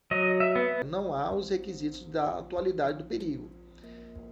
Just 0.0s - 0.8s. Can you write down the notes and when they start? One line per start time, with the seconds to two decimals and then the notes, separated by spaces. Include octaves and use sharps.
0.11 F#3 D#5
0.40 E5
0.55 B3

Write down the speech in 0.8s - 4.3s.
não há os requisitos da atualidade do perigo